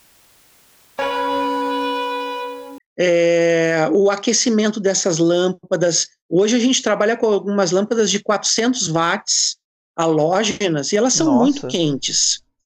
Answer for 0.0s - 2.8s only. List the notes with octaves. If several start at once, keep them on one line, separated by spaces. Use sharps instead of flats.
C#4 B4 C#5